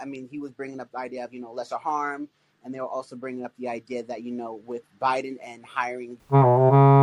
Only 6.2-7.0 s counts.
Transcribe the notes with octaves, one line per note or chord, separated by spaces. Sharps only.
C#3
B2
C3
C#3